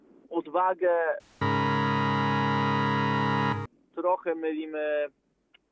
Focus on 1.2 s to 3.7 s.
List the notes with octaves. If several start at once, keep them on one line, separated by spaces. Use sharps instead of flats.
G#2 C#3 A#4 B5